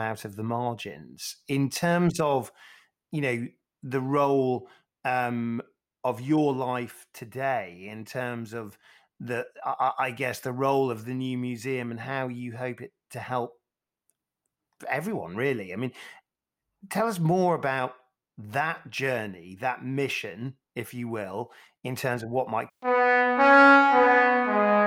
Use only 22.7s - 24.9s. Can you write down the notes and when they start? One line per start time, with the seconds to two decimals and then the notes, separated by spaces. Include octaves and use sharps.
22.85 B3
23.39 C#4
23.93 B3
24.47 G#3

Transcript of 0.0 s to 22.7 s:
out of the margins. In terms of, you know, the role um, of your life today, in terms of the, I, I guess, the role of the new museum and how you hope it to help everyone, really. I mean, tell us more about that journey, that mission, if you will, in terms of what might